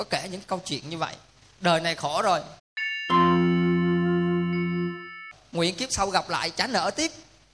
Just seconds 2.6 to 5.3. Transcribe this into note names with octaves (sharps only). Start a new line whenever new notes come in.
A6 C#7 F7
F2 F4 C6 E6 A6
C#7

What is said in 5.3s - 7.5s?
nguyện kiếp sau gặp lại trả nợ tiếp.